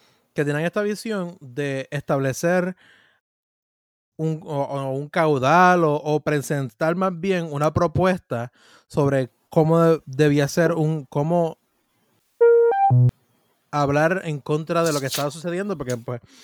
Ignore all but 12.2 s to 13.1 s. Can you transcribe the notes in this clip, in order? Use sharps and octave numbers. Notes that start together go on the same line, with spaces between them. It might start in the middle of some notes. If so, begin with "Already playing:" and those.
A#4
G5
B2